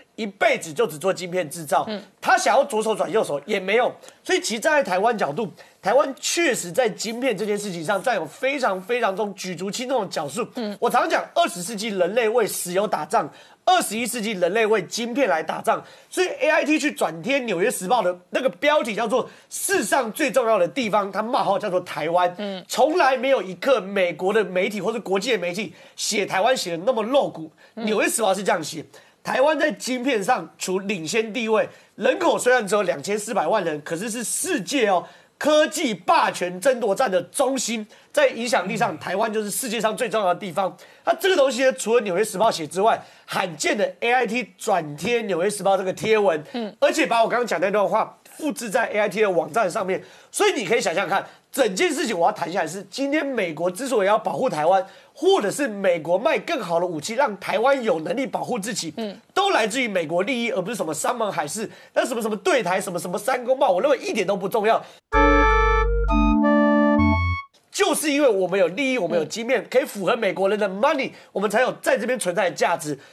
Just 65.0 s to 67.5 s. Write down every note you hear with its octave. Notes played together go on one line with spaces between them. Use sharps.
G1 D4 A4 A#4 C#5 D6
A#4
A3 D4 D#6
D5
F2 C#6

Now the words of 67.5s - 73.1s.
就是因为我们有利益，我们有经验，可以符合美国人的 money，我们才有在这边存在的价值。